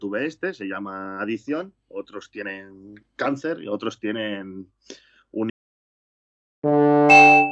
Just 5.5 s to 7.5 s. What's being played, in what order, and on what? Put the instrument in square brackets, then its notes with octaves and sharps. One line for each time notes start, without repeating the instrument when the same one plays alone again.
[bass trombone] D3
[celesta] G5 E7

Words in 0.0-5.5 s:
tuve este, se llama adicción, otros tienen cáncer y otros tienen un